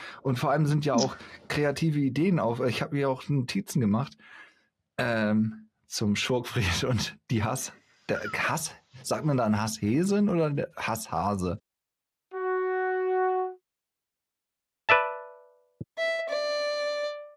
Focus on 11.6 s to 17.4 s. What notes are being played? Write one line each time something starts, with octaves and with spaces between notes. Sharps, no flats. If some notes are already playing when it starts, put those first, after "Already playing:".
F#4
B4 D5 E5 A5
E5
D5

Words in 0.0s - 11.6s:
Und vor allem sind ja auch kreative Ideen auf. Ich habe mir auch Notizen gemacht ähm, zum Schurkfried und die Hass. Der Hass, sagt man dann Hasshäsin oder der Hasshase?